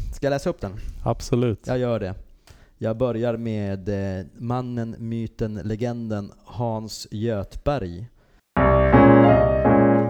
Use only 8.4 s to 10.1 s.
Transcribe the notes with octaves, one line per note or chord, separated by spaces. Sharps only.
C2
A#2 G#3 C#4
F5
C2 D#5
A#2 G#3 C#4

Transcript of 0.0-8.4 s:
Ska jag läsa upp den? Absolut. Jag gör det. Jag börjar med eh, mannen, myten, legenden Hans Götberg.